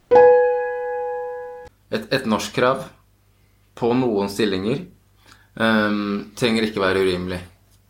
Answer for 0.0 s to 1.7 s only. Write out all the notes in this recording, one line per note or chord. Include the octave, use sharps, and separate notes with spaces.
B4 G#5